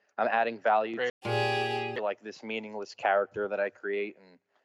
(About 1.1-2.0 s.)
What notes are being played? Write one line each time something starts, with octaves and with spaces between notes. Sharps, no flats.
A#2 G4 G#4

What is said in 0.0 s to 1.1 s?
I'm adding value Right.